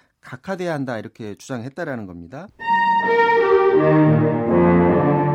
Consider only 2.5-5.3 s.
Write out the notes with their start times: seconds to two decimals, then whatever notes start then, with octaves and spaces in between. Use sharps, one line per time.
2.62 A#5
3.06 A#4
3.41 G4
3.77 D#3
4.10 A#2
4.47 F2
4.94 D3